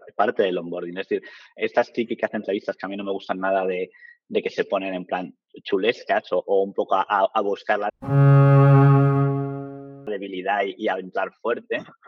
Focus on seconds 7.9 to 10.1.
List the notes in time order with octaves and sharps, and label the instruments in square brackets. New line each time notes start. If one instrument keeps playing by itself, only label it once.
[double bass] C#3